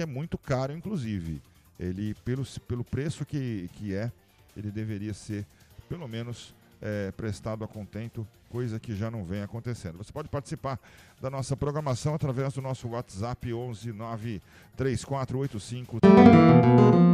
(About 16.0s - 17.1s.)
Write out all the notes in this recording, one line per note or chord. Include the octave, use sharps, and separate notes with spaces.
G3 A3
G2 B3
A#3
E3
B2
B2
G#3
F3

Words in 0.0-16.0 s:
é muito caro, inclusive. Ele, pelo, pelo preço que, que é, ele deveria ser pelo menos é, prestado a contento, coisa que já não vem acontecendo. Você pode participar da nossa programação através do nosso WhatsApp 11 93485